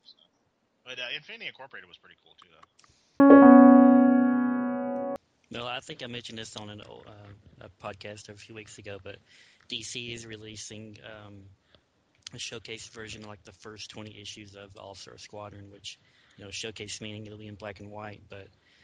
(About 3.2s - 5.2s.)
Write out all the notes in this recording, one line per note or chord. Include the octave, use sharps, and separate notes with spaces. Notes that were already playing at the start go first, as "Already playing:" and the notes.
Already playing: C#4
C#4
B3